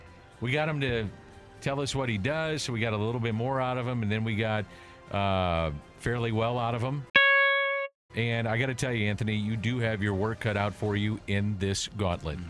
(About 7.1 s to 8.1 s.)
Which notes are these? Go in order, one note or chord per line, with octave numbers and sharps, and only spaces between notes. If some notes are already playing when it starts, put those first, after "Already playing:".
C#5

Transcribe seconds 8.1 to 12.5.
And I got to tell you, Anthony, you do have your work cut out for you in this gauntlet.